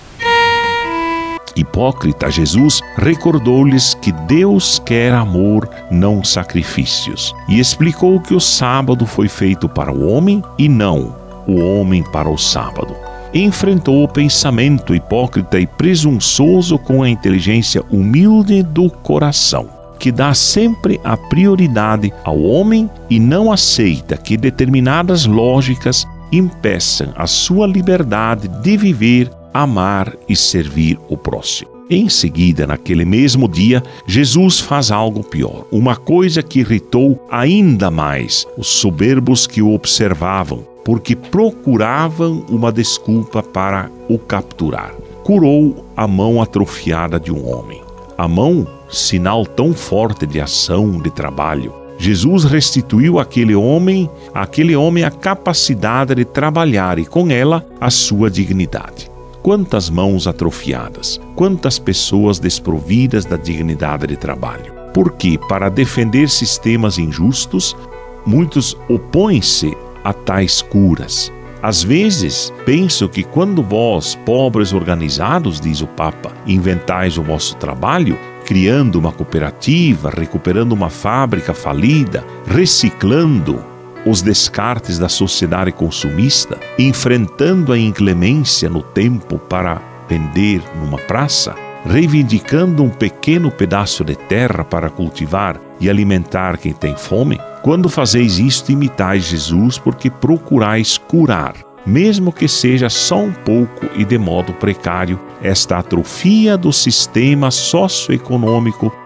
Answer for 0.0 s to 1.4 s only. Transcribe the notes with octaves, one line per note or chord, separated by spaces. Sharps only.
A#4
E4